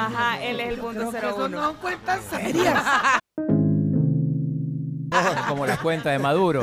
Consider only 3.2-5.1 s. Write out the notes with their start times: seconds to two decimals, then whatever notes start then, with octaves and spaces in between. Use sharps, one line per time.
3.38 D#4
3.49 G#2 D#3 G#3 C4 C#4 E4
3.93 C3 D#3 A3 C4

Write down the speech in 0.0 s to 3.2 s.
Ajá, él es el punto Creo que eso 01. no son cuentas serias.